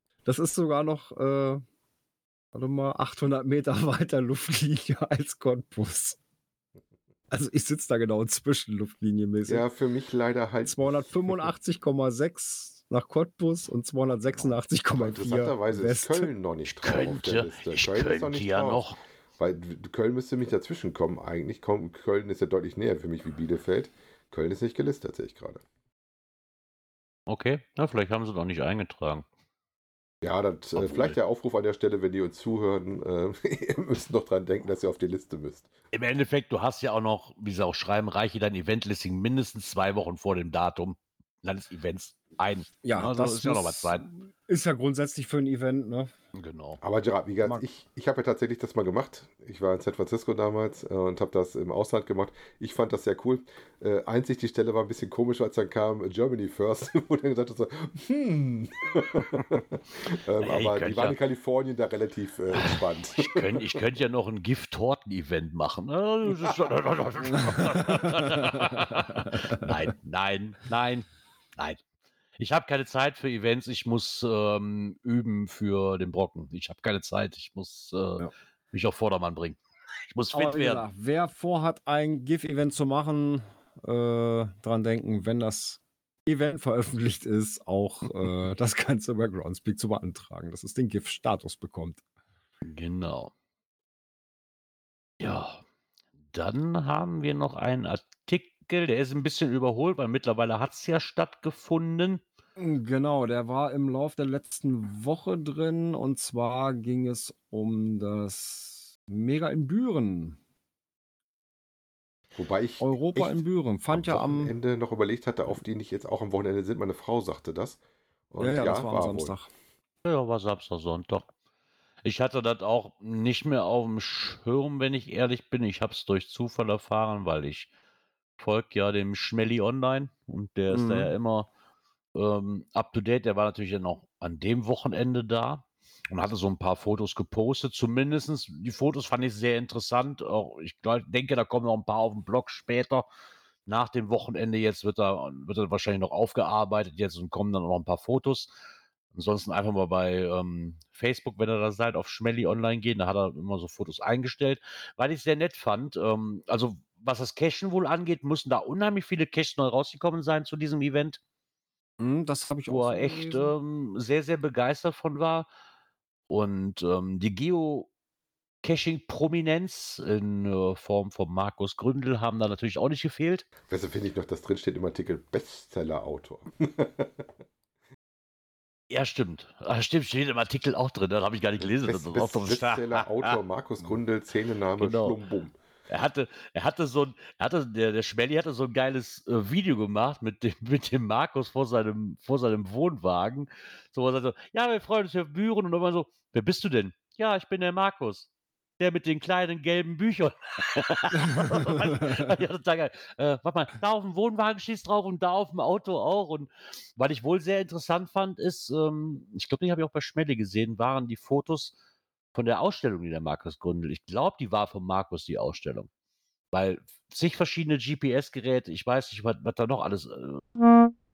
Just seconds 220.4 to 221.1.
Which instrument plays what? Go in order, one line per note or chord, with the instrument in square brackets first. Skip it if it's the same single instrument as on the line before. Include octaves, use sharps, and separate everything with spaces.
[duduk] A#3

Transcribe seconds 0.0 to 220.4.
Das ist sogar noch, äh, warte mal, 800 Meter weiter Luftlinie als Cottbus. Also ich sitze da genau inzwischen luftlinienmäßig. Ja, für mich leider halt 285,6 nach Cottbus und 286,4 Interessanterweise ist West. Köln noch nicht Ich drauf könnte, Liste. ich Köln ist noch könnte nicht ja drauf. noch. Weil Köln müsste mich dazwischen kommen eigentlich. Köln ist ja deutlich näher für mich wie Bielefeld. Köln ist nicht gelistet, sehe ich gerade. Okay, na, vielleicht haben sie noch nicht eingetragen. Ja, das, äh, vielleicht der Aufruf an der Stelle, wenn die uns zuhören, äh, ihr müsst noch dran denken, dass ihr auf die Liste müsst. Im Endeffekt, du hast ja auch noch, wie sie auch schreiben, reiche dein Eventlisting mindestens zwei Wochen vor dem Datum deines Events ein. Ja, Also das ist ja noch was Zeit. Ist ja grundsätzlich für ein Event, ne? Genau. Aber Gerard, wie gesagt, ich, ich habe ja tatsächlich das mal gemacht. Ich war in San Francisco damals äh, und habe das im Ausland gemacht. Ich fand das sehr cool. Äh, einzig die Stelle war ein bisschen komisch, als dann kam Germany First, wo dann gesagt hat, so, hm. ähm, Ey, aber die waren ja- in Kalifornien da relativ äh, entspannt. Ich könnte ich könnt ja noch ein Gift-Torten-Event machen. nein, nein, nein, nein. Ich habe keine Zeit für Events. Ich muss ähm, üben für den Brocken. Ich habe keine Zeit. Ich muss äh, Ja. mich auf Vordermann bringen. Ich muss fit Aber werden. gesagt, wer vorhat, ein GIF-Event zu machen, äh, dran denken, wenn das Event veröffentlicht ist, auch äh, das Ganze bei Groundspeak zu beantragen, dass es den GIF-Status bekommt. Genau. Ja, dann haben wir noch einen Artikel, der ist ein bisschen überholt, weil mittlerweile hat es ja stattgefunden. Genau, der war im Lauf der letzten Woche drin und zwar ging es um das Mega in Büren. Wobei ich Europa in Büren. Fand ja am. Wochenende noch überlegt hatte, auf die nicht jetzt auch am Wochenende sind. Meine Frau sagte das. Und Ja, ja, das war am wohl. Samstag. Ja, war Samstag, Sonntag. Ich hatte das auch nicht mehr auf dem Schirm, wenn ich ehrlich bin. Ich habe es durch Zufall erfahren, weil ich folge ja dem Schmelly online und der ist Mhm. da ja immer ähm, up to date. Der war natürlich dann auch an dem Wochenende da und hatte so ein paar Fotos gepostet. Zumindestens die Fotos fand ich sehr interessant. Auch ich denke, da kommen noch ein paar auf den Blog später. Nach dem Wochenende jetzt wird da, wird er wahrscheinlich noch aufgearbeitet jetzt und kommen dann noch ein paar Fotos. Ansonsten einfach mal bei ähm, Facebook, wenn ihr da seid, auf Schmelly online gehen. Da hat er immer so Fotos eingestellt, weil ich sehr nett fand. Ähm, also was das Cashen wohl angeht, müssen da unheimlich viele Caches neu rausgekommen sein zu diesem Event, Hm, das habe ich wo auch er so echt gelesen. ähm, sehr, sehr begeistert von war. Und ähm, die Geo-Caching-Prominenz in äh, Form von Markus Gründel haben da natürlich auch nicht gefehlt. Weshalb finde ich noch, dass drin steht im Artikel Bestseller-Autor. Ja, stimmt. Ah, stimmt, steht im Artikel auch drin. Da habe ich gar nicht gelesen. Best, das. Bestseller-Autor Markus Gründel, Szenename Genau. Schlumbum. Er hatte, er hatte so ein, er hatte, der, der Schmelly hatte so ein geiles äh, Video gemacht mit dem, mit dem Markus vor seinem, vor seinem Wohnwagen. So, er so, ja, wir freuen uns auf Büren und immer so, wer bist du denn? Ja, ich bin der Markus. Der mit den kleinen gelben Büchern. ja, total geil. Äh, warte mal, da auf dem Wohnwagen stehst drauf und da auf dem Auto auch. Und was ich wohl sehr interessant fand, ist, ähm, ich glaube, die habe ich auch bei Schmelly gesehen, waren die Fotos von der Ausstellung, die der Markus Gründel. Ich glaube, die war von Markus, die Ausstellung. Weil zig verschiedene GPS-Geräte, ich weiß nicht, was, was da noch alles äh,